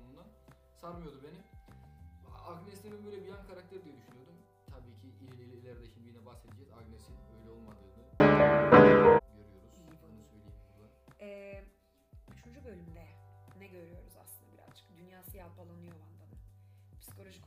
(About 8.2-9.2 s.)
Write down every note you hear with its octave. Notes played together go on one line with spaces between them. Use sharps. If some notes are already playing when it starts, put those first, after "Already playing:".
Already playing: D2 D3 G#3 D5
D5
D#2 D3 G#3 B4
A#4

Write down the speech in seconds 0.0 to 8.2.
bundan. Sarmıyordu beni. Agnes'te ben böyle bir yan karakter diye düşünüyordum. Tabii ki ileri- ileride şimdi yine bahsedeceğiz. Agnes'in öyle olmadığını